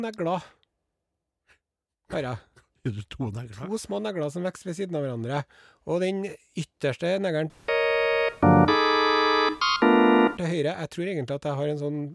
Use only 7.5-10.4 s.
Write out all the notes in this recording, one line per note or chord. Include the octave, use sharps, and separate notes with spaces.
A#4 C#5 D#5
G2 D3 F3 F#3 A#3 D4
D#4 G#4 A4 B5 D6
C6 C#6 D#6 F6
A3 B3 D4 F4 A#4